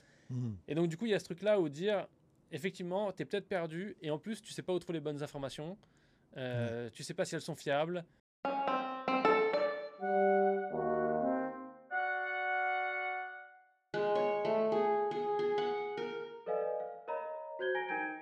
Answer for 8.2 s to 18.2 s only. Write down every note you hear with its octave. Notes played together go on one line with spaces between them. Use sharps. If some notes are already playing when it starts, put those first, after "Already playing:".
C#4
C4
C4
A4
D5
G3 F#5
D#2 F#4
C4
F#4 D5 F5 F#5
G#3
C#5
A3
G#4
G#4
G#4
F#5
A#4
A4 B4 D5 D#5 F5 G#5
F5
A#4 C#5 D#5 A#5 B5
F#4 C5 G6 G#6 G7
G#5 A#5 A#6 D7
D#4 A#4 G5 G6 G#6 D7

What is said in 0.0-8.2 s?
Mmh. Et donc, du coup, il y a ce truc-là où dire, effectivement, tu es peut-être perdu et en plus, tu sais pas où trouver les bonnes informations. Euh, Tu sais pas si elles sont fiables